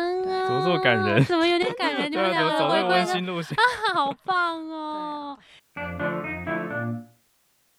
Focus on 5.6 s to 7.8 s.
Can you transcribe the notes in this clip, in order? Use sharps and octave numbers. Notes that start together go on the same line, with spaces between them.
F2 D4
D3 F3 A3 D4
F2 D#4
D3 F3 A3 E4
A#2 D4